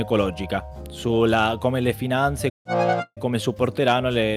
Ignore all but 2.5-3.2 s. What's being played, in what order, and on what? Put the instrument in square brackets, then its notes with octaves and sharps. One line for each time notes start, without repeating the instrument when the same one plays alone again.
[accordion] A#2 F3 A#3 F#5
G#5
F#5
F5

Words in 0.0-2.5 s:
ecologica, su come le finanze,